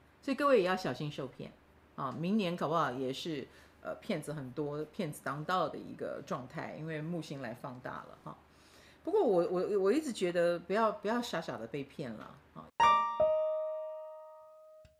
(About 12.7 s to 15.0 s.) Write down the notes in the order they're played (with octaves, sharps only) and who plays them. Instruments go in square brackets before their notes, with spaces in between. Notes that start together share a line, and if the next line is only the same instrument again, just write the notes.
[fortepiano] A#5 D6
[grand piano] D#5